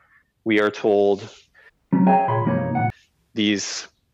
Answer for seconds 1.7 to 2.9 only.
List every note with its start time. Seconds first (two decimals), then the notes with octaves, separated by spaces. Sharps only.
1.92 F#3 C#4
2.07 G#4 C#5 E5 G5 G#5 A#5
2.28 A#2 C#5 B5 C6
2.44 C2 G2 F3 A#3 D#4 C#5
2.75 A#2 E3 F#5